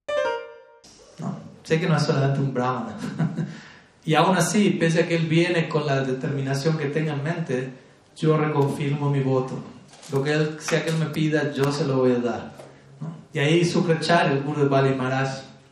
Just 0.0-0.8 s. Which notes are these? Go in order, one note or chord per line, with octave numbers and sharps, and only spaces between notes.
D5
C5
A#4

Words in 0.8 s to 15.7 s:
¿no? sé que no es solamente un brahmana. y aún así, pese a que él viene con la determinación que tenga en mente, yo reconfirmo mi voto. Lo que él, sea que él me pida, yo se lo voy a dar. Y ahí Sukracharya, el guru de Bali